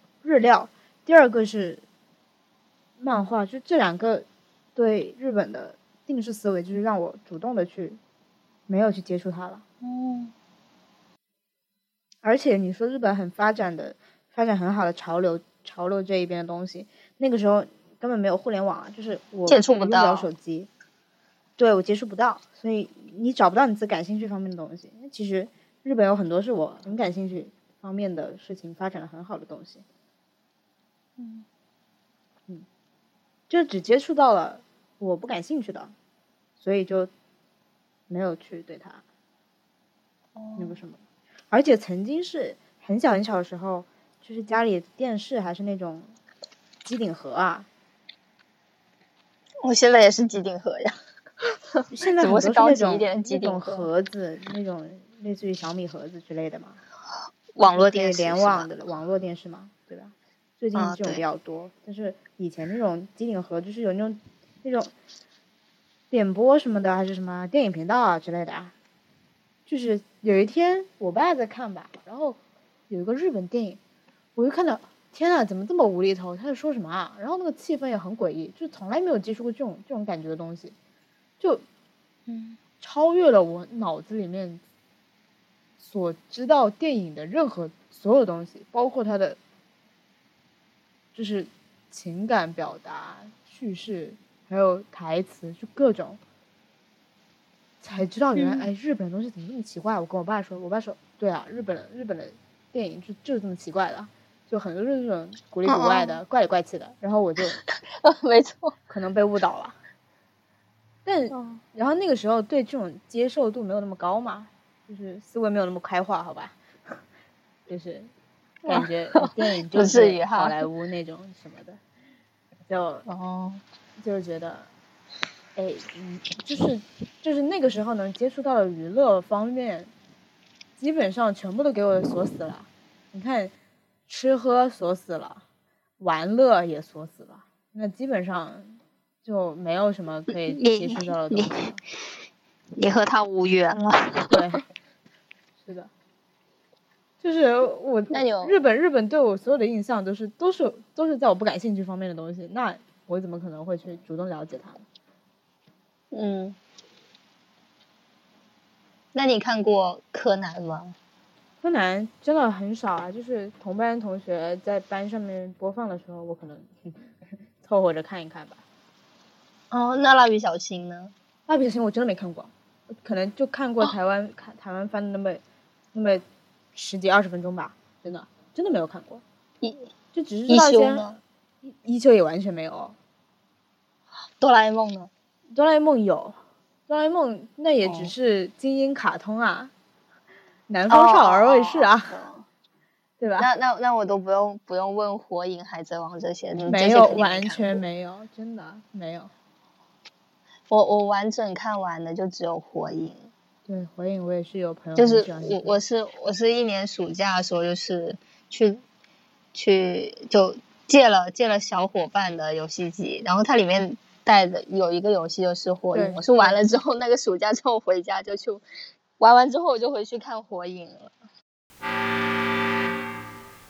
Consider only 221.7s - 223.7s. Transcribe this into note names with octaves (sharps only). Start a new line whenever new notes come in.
A2 F3 A#3 D4 G4